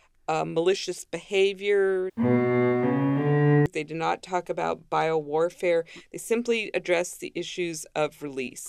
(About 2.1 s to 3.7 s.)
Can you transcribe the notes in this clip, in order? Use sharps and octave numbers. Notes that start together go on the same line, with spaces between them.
B2
C#3
D3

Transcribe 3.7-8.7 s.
They did not talk about biowarfare. They simply addressed the issues of release.